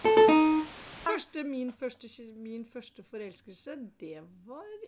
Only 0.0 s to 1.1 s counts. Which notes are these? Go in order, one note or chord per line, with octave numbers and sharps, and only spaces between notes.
A4
A4
D#4